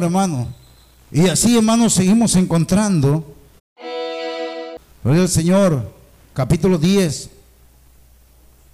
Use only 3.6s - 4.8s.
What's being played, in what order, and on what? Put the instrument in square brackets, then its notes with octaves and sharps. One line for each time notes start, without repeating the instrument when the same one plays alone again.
[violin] B3 E4